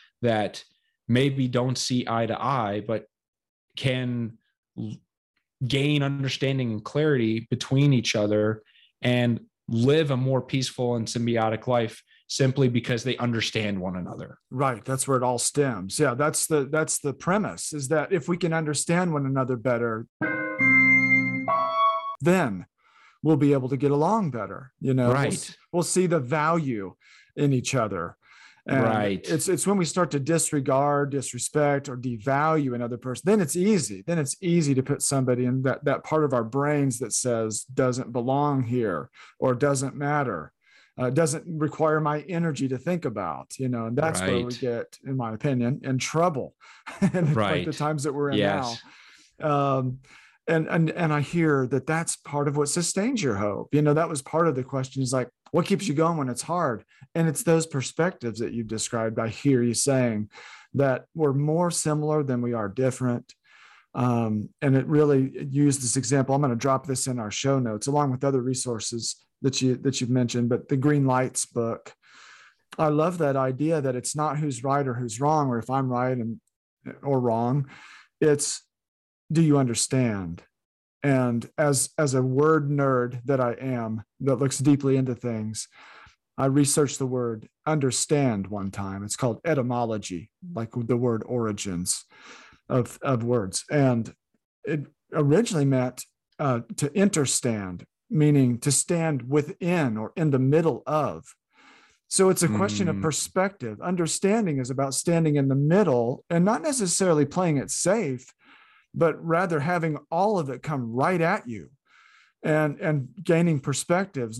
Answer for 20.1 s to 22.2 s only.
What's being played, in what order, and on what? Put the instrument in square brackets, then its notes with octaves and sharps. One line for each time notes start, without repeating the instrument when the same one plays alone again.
[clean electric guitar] D#4 B4 C5
[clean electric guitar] B1 C4 [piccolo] C7
[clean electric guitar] E5 B5 [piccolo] C#6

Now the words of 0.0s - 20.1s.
that maybe don't see eye to eye, but can gain understanding and clarity between each other and live a more peaceful and symbiotic life simply because they understand one another. Right. That's where it all stems. Yeah that's the that's the premise is that if we can understand one another better